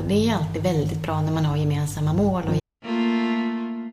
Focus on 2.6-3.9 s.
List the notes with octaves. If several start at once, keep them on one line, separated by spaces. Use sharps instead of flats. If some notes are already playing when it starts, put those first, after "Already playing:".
A3 A#3 F4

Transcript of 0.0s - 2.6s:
Och det är alltid väldigt bra när man har gemensamma mål och mm.